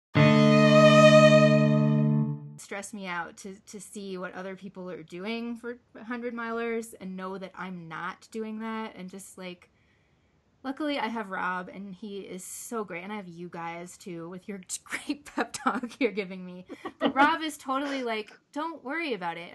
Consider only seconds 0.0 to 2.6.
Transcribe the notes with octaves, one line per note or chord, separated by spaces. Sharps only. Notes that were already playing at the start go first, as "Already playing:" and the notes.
D3 A3 D#5